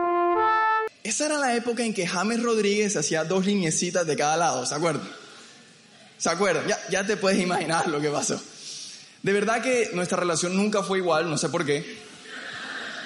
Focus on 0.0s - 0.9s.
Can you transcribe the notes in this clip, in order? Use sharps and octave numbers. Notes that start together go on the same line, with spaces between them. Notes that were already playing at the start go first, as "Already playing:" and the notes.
Already playing: F4
A4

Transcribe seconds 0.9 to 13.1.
esa era la época en que James Rodríguez hacía dos liniecitas de cada lado, ¿se acuerdan? ¿Se acuerdan? Ya, ya te puedes imaginar lo que pasó. De verdad que nuestra relación nunca fue igual, no sé por qué.